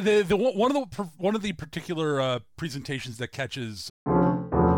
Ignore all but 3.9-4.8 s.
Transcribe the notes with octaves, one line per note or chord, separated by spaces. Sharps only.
D2 C3 F3 A3 C#4
E2 C3 F3 A3 C#4